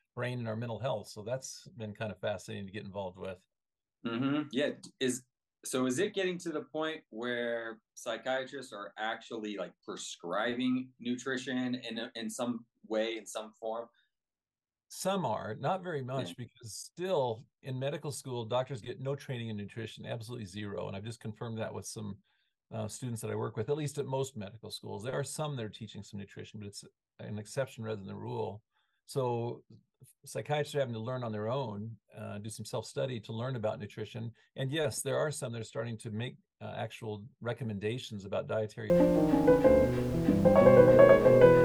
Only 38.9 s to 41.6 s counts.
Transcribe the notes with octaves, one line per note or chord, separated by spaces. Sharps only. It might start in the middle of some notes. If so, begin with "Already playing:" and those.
Already playing: F3 C5
D4
D#3
C#4
D3 B4
D2 C5
B2
B3
E3
G2
G3 C5
C#5
B2
C5
D#3 B4
C5
A#3
C#5
G#3 C#5
B2 C5
E3 B4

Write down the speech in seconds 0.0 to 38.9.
brain and our mental health. So that's been kind of fascinating to get involved with. Mm-hmm. Yeah, is so is it getting to the point where psychiatrists are actually like prescribing nutrition in in some way in some form? Some are not very much yeah. because still in medical school doctors get no training in nutrition absolutely zero and i've just confirmed that with some uh, students that i work with at least at most medical schools. There are some that are teaching some nutrition but it's an exception rather than the rule. So psychiatrists are having to learn on their own, uh, do some self study to learn about nutrition. And yes, there are some that are starting to make uh, actual recommendations about dietary